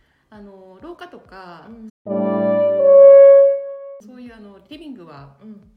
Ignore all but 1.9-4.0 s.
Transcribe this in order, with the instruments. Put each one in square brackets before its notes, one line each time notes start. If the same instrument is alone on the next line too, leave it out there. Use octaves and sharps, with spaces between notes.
[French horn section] A2 G3 D4 D5
C#5